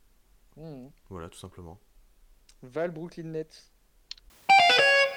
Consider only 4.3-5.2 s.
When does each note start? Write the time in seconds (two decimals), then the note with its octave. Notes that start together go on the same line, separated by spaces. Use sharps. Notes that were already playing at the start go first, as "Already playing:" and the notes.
4.50 G5
4.60 F5
4.69 B4
4.79 C#5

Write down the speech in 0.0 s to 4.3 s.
Hmm. voilà tout simplement. Val, Brooklyn Nets.